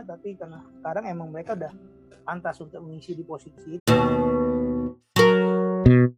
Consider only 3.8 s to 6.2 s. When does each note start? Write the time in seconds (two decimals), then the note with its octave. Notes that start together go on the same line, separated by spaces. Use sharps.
3.87 D#2 B2
5.16 F#3 A#4
5.86 B2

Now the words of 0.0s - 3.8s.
tapi karena sekarang emang mereka udah pantas untuk mengisi di posisi